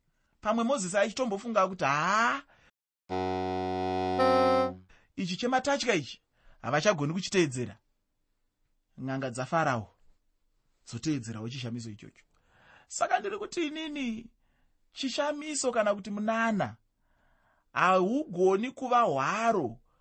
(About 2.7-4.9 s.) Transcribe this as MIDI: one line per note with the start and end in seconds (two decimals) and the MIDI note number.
3.10 4.82 42
4.19 4.65 60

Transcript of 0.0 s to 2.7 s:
Pamwe mozisi achitombofunga kuti haa